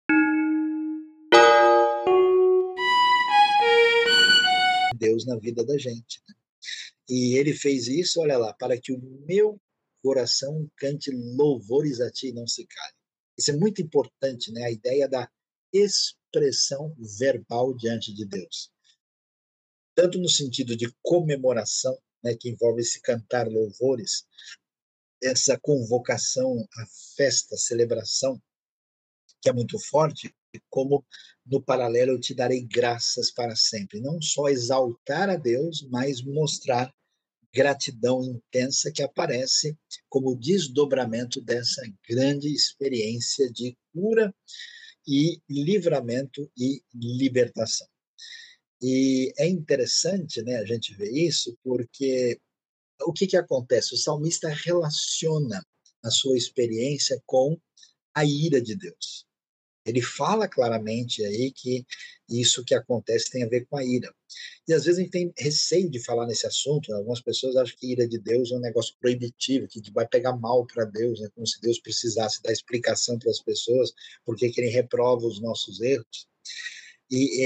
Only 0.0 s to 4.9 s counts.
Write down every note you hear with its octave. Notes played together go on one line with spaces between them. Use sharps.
D#4
F4 A#4 D5 G#5 D#6
F#4
B5
G#5
A#4
F#6
F#5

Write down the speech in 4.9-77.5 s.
Deus na vida da gente. Né? E ele fez isso, olha lá, para que o meu coração cante louvores a ti e não se cale. Isso é muito importante, né? A ideia da expressão verbal diante de Deus. Tanto no sentido de comemoração, né, que envolve se cantar louvores, essa convocação à festa, celebração, que é muito forte, como no paralelo eu te darei graças para sempre. Não só exaltar a Deus, mas mostrar gratidão intensa que aparece como desdobramento dessa grande experiência de cura e livramento e libertação. E é interessante, né, a gente ver isso, porque o que, que acontece? O salmista relaciona a sua experiência com a ira de Deus. Ele fala claramente aí que isso que acontece tem a ver com a ira. E às vezes a gente tem receio de falar nesse assunto. Né? Algumas pessoas acham que ira de Deus é um negócio proibitivo, que vai pegar mal para Deus, né? como se Deus precisasse dar explicação para as pessoas porque que ele reprova os nossos erros. E,